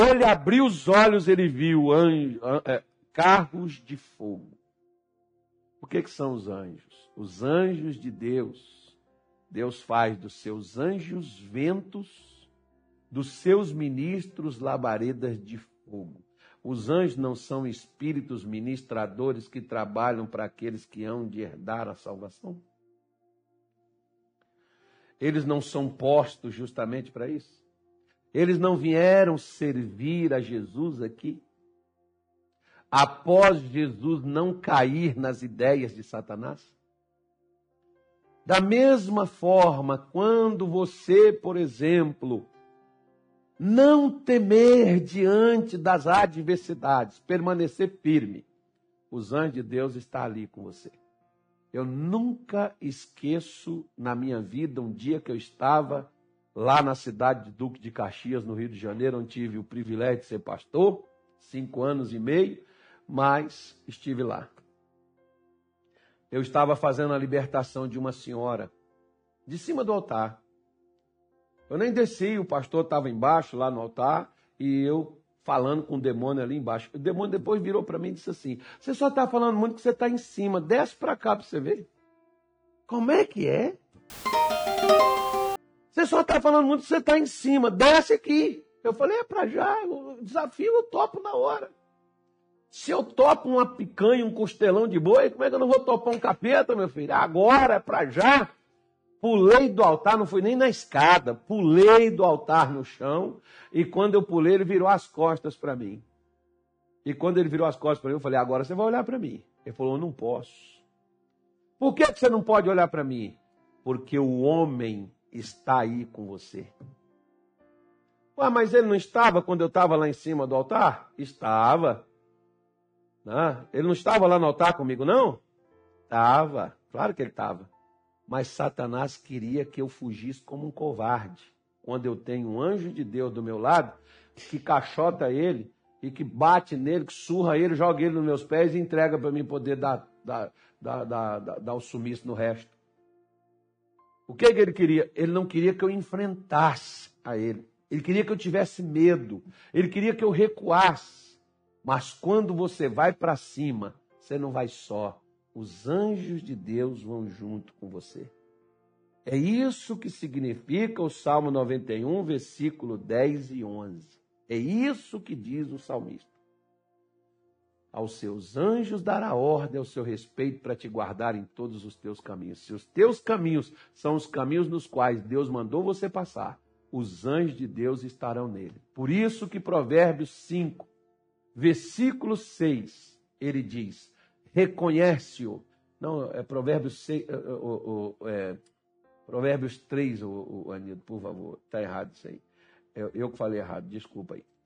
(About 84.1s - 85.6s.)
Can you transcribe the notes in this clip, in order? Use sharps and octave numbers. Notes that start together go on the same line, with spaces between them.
C6
A#4 D#5 A#5
D#5 F5
G4 F5
F5
G4
D#5 D#6
G4 C5 C6
C5
G4